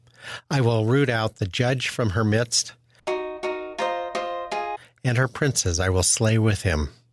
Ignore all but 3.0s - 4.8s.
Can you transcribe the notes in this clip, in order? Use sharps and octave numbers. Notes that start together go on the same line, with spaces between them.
D#4 F#4
D#4 F#4 A#4
F4 C5 D#5 A#5
F4 C5 D#5
F4 G#4 D#5 G#5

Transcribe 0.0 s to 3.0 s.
I will root out the judge from her midst,